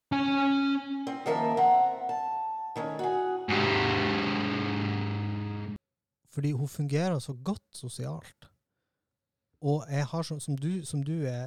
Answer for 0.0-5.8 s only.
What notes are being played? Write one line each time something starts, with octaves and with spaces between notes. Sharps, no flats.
C#4 G#5
C4
D#3 F3 A#3 A#4 E5 A5
C4 E5 F#5 A#5
A5
D#3 A3 C#4
F#4 G#4
G#2 G4